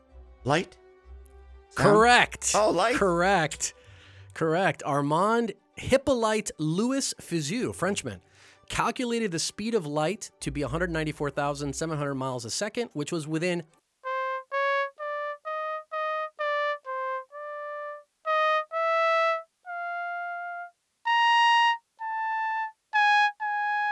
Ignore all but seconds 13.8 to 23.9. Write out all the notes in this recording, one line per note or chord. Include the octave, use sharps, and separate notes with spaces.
C5
C#5
D5
D#5
D#5
D5
C5
D5
D#5
E5
F5
A#5
A5
G#5
G#5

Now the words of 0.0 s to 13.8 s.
light? Sound? Correct. Oh, light. Correct. Correct. Armand Hippolyte Louis Fizeau, Frenchman, calculated the speed of light to be 194,700 miles a second, which was within